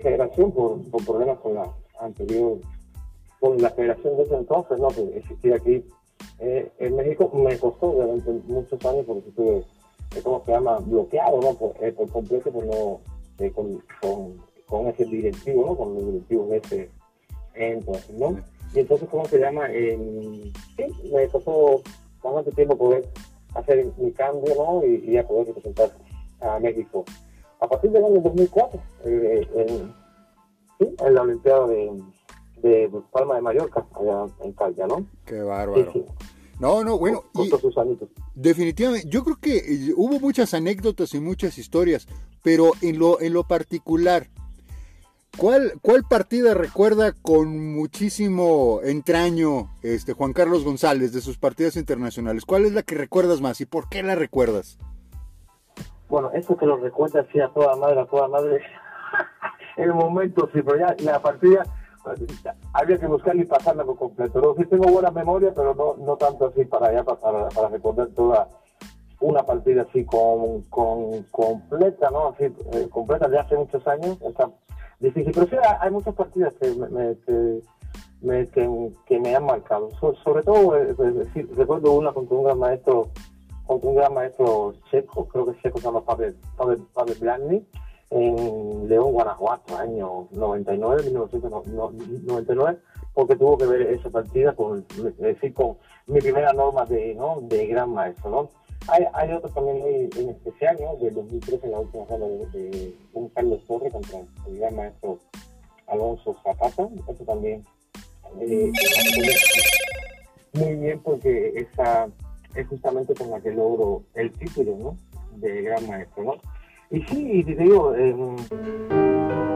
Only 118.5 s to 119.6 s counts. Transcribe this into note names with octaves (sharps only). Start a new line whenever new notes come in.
A3
D#3 G4
D#3 B4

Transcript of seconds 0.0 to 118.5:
federación por, problemas con la anterior, con la federación de ese entonces, ¿no? que existía aquí eh, en México, me costó durante muchos años porque estuve, eh, ¿cómo se llama?, bloqueado, ¿no? Por, eh, por completo, por no, con, con, con, ese directivo, ¿no? Con los directivos de ese entonces, ¿no? Y entonces, ¿cómo se llama? sí, me costó bastante tiempo poder hacer mi cambio, ¿no? Y, y a poder representar a México. A partir del año 2004, eh, en, la Olimpiada de, de Palma de Mallorca, allá en Calla, ¿no? Qué bárbaro. No, no, bueno. Definitivamente, yo creo que eh, hubo muchas anécdotas y muchas historias, pero en lo, en lo particular, ¿cuál, ¿cuál partida recuerda con muchísimo entraño este Juan Carlos González de sus partidas internacionales? ¿Cuál es la que recuerdas más y por qué la recuerdas? Bueno, eso que lo recuerda sí a toda madre, a toda madre. el momento sí, pero ya la partida había que buscar y pasarla por completo. ¿no? Sí tengo buena memoria, pero no, no tanto así para ya para, para recordar toda una partida así con, con completa, ¿no? Así, eh, completa de hace muchos años. Está difícil. Pero sí hay muchas partidas que me, que, me, que, me han marcado. sobre todo, eh, pues, recuerdo una contra un gran maestro, un gran maestro checo, creo que checo se llama Pavel, Pavel, Pavel en León, Guanajuato, año 99, 1999, porque tuvo que ver esa partida con, decir, con mi primera norma de, ¿no? de gran maestro. ¿no? Hay, hay otro también en especial, ¿no? del 2013, en la última ronda de, un Carlos Torres contra el gran maestro Alonso Zapata. Eso también eh, muy bien porque esa es justamente con la que logro el título ¿no? de gran maestro. ¿no? Y sí, te digo, eh,